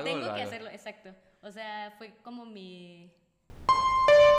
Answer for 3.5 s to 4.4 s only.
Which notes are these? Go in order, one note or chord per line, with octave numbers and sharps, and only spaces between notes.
C6
D5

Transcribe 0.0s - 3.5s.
Tengo que hacerlo, exacto. O sea, fue como mi,